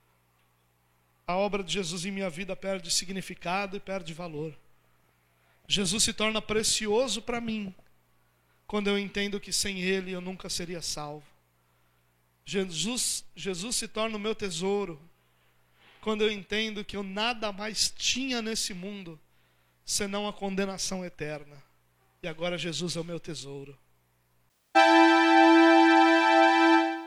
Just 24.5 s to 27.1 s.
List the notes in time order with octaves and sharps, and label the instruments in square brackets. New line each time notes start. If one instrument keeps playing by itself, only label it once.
[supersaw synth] E4 G5 A5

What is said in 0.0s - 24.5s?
a obra de Jesus em minha vida perde significado e perde valor. Jesus se torna precioso para mim quando eu entendo que sem Ele eu nunca seria salvo. Jesus, Jesus se torna o meu tesouro quando eu entendo que eu nada mais tinha nesse mundo senão a condenação eterna. E agora Jesus é o meu tesouro.